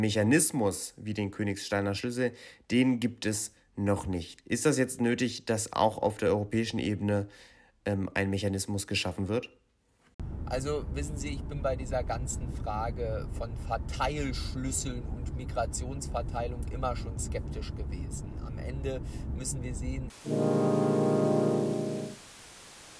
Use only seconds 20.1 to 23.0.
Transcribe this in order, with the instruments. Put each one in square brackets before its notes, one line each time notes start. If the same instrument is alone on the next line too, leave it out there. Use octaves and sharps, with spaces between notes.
[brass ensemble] A#2 D3 D#3 F3 G3 G#3